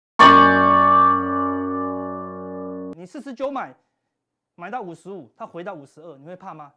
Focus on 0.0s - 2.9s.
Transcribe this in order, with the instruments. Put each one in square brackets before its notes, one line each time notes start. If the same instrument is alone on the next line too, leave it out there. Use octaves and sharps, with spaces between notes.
[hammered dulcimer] F#2 D5 C6 C#6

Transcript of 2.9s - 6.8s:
你四十九买，买到五十五，它回到五十二，你会怕吗？